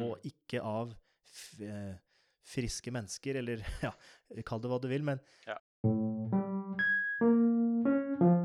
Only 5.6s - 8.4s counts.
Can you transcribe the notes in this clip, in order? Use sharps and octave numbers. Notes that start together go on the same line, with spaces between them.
A2
G3
G#6
A#3
C#4
F3